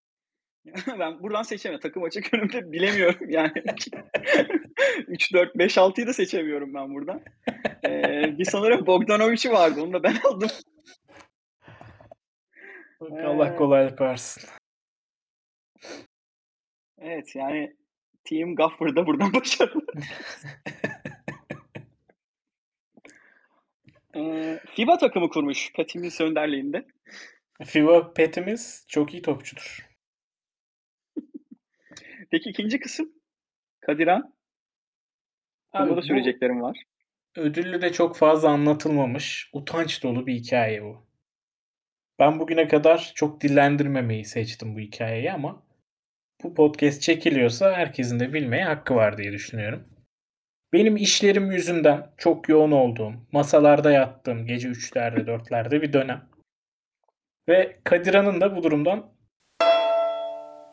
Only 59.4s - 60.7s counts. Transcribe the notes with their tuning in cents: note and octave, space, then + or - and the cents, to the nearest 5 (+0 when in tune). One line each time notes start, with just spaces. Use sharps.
D3 +20 E5 +25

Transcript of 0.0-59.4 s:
ben buradan seçemiyorum. Takım açık önümde bilemiyorum yani. 3, 4, 5, 6'yı da seçemiyorum ben buradan. Ee, bir sanırım Bogdanovic'i vardı. Onu da ben aldım. Allah kolaylık versin. Evet yani Team Gaffer'da buradan başarılı. ee, FIBA takımı kurmuş Patimiz önderliğinde. FIBA Petimiz çok iyi topçudur. Peki ikinci kısım? Kadiran. Abi, da söyleyeceklerim var. Ödüllü de çok fazla anlatılmamış. Utanç dolu bir hikaye bu. Ben bugüne kadar çok dillendirmemeyi seçtim bu hikayeyi ama bu podcast çekiliyorsa herkesin de bilmeye hakkı var diye düşünüyorum. Benim işlerim yüzünden çok yoğun olduğum, masalarda yattığım gece 3'lerde 4'lerde bir dönem. Ve Kadiran'ın da bu durumdan